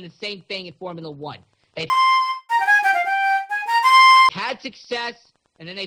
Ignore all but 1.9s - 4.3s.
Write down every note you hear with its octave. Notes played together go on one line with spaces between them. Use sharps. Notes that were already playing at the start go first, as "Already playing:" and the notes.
Already playing: C6
A#5
G5
G#5
G5
F5
G5
G#5
A#5
C6